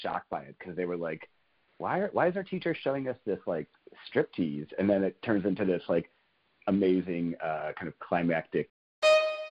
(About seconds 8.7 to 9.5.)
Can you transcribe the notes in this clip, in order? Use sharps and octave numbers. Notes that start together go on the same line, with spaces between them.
D#5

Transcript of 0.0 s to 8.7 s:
shocked by it because they were like, why are, why is our teacher showing us this like striptease, and then it turns into this like amazing uh, kind of climactic